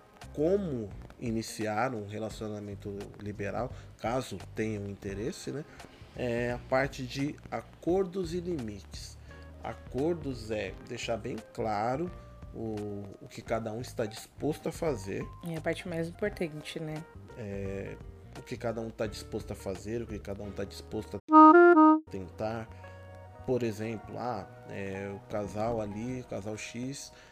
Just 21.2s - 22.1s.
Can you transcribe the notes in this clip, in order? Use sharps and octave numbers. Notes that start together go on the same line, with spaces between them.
D#4
F4
D#4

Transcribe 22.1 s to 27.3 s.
tentar por exemplo, ah, é, o casal ali, o casal X,